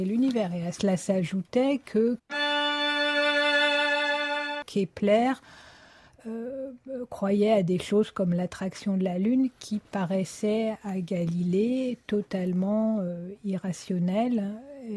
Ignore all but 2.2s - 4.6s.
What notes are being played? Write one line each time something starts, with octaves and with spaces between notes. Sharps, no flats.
D4 A5